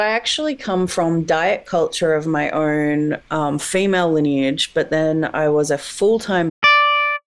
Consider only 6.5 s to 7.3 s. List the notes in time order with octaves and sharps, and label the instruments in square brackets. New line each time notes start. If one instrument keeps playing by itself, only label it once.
[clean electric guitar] D5